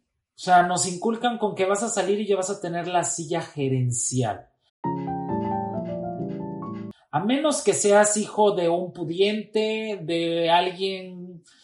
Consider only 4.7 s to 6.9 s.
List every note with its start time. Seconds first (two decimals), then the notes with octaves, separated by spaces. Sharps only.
4.84 C#3 F3 A#5
5.07 G5
5.29 A2 G3 A5
5.44 A5
5.51 G5
5.74 A#2 E5
5.77 F3
5.88 D5
6.03 F5
6.18 C#3 E3 G3
6.40 A5
6.62 G3 C#6
6.67 A2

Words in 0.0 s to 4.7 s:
O sea, nos inculcan con que vas a salir y ya vas a tener la silla gerencial